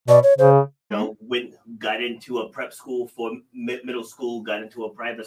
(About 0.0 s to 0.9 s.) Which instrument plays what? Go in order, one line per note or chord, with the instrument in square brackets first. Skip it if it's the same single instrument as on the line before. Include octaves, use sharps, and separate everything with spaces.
[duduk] B2 [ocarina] D5
[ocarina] C#5
[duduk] C#3 [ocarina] C5